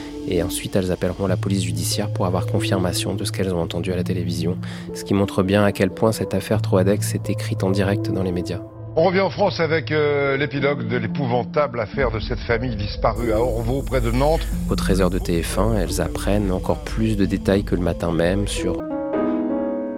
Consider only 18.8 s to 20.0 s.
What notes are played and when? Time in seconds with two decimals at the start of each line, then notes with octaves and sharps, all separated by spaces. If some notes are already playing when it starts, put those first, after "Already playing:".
Already playing: E3 D#4
18.90 C#4
19.13 G#3 B3 D#4 E4 G#4
19.49 C#4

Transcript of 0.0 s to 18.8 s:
et ensuite elles appelleront la police judiciaire pour avoir confirmation de ce qu'elles ont entendu à la télévision, ce qui montre bien à quel point cette affaire Troadec s'est écrite en direct dans les médias. On revient en France avec euh, l'épilogue de l'épouvantable affaire de cette famille disparue à Orvaux, près de Nantes. Au 13h de TF1, elles apprennent encore plus de détails que le matin même sur